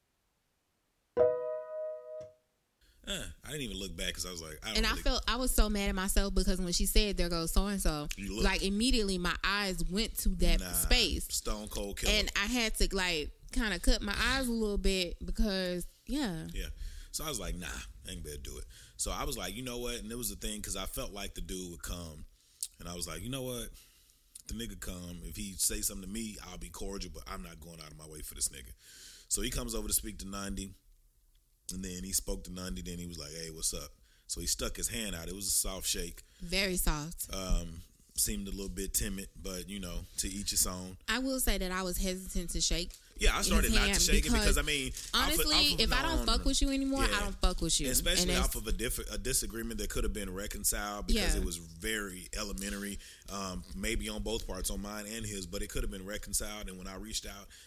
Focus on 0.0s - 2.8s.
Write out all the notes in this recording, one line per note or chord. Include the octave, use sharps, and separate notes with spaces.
B4 D#5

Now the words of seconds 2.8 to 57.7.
eh. "I didn't even look back because I was like, I don't And I really- felt I was so mad at myself because when she said there goes so and so, like immediately my eyes went to that Nah, space, Stone Cold Killer." and I had to like kind of cut my eyes a little bit because yeah, Yeah. So I was like, nah, I ain't better do it. So I was like, you know what? And it was the thing because I felt like the dude would come. And I was like, you know what? The nigga come. If he say something to me, I'll be cordial, but I'm not going out of my way for this nigga. So he comes over to speak to Nandi. And then he spoke to Nandi. Then he was like, hey, what's up? So he stuck his hand out. It was a soft shake. very soft. Um, seemed a little bit timid, but you know, to each his own. I will say that I was hesitant to shake. Yeah, I started not to shake it because I mean, off of- honestly, off of- if I don't fuck with you anymore, Yeah. I don't fuck with you. especially off of a diff- a disagreement that could have been reconciled because Yeah. it was very elementary, um, maybe on both parts, on mine and his, but it could have been reconciled. And when I reached out,